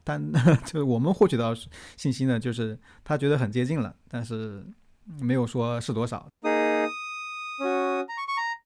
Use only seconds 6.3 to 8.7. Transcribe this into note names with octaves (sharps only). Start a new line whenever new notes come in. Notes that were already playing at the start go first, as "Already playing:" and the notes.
A#3 D#4 G#4 D#6
C#4 F#4
A#5
C#6
C#6
A#5